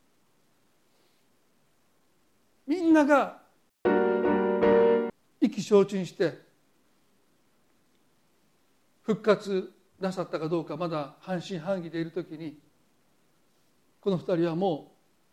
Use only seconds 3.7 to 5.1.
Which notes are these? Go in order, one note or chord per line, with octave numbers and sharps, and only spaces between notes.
G3 A#3 D4 F#4 A#4
G3 A#3 D4 F#4 A#4
G3 A#3 D4 F#4 A#4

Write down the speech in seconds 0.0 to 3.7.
みんなが